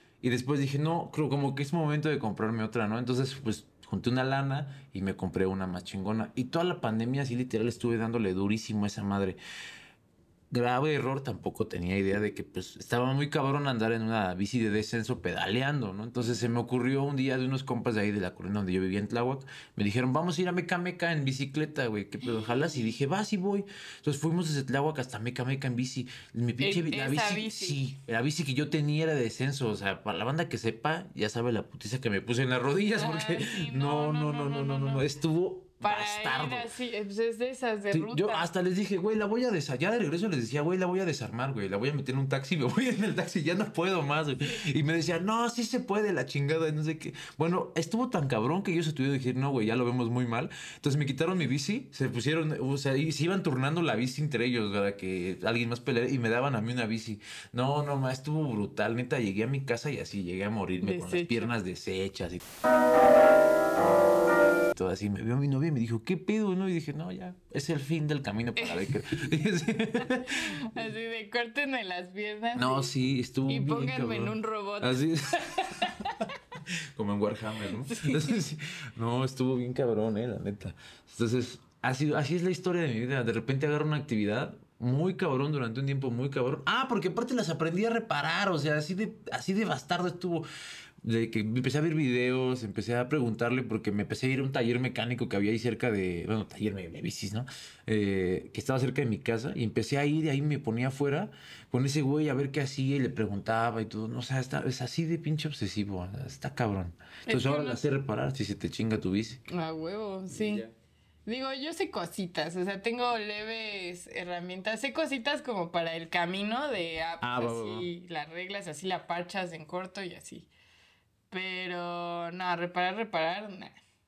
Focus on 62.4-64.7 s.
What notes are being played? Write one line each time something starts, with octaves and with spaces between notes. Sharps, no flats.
B2 B3 D#4
C3 D#3 D4 E4
G4 A4 A#4 C#5
G2 E3 F3
D4 A#4